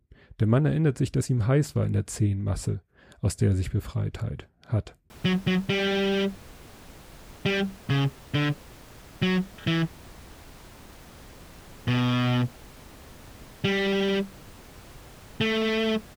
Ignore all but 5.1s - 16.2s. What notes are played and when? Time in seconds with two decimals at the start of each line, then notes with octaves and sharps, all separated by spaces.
5.25 F#3
5.47 F#3
5.69 G3
7.46 G3
7.90 C#3
8.34 D3
9.22 F#3
9.67 E3
11.88 B2
13.64 G3
15.41 A3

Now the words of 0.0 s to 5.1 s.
der Mann erinnert sich, dass ihm heiß war in der zähen Masse. aus der er sich befreit hat.